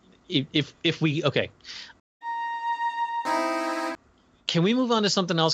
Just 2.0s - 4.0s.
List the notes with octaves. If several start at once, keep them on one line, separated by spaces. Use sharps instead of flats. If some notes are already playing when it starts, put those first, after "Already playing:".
A#5
C4 D#4 E4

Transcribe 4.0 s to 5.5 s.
can we move on to something else?